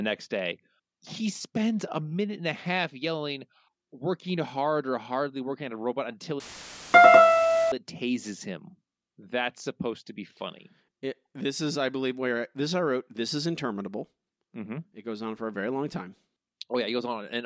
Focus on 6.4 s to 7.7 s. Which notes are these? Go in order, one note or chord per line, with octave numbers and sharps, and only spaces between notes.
F5
E5
E5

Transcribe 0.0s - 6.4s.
next day. He spends a minute and a half yelling, working hard or hardly working at a robot until